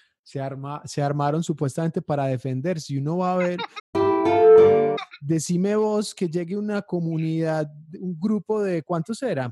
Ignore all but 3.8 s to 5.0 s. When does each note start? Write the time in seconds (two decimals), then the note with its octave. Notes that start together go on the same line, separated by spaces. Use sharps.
3.95 E4 G4
4.25 F4 A4
4.57 D3 G3 A#3 A#4 D5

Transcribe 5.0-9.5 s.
decime vos que llegue una comunidad, un grupo de, ¿cuántos eran?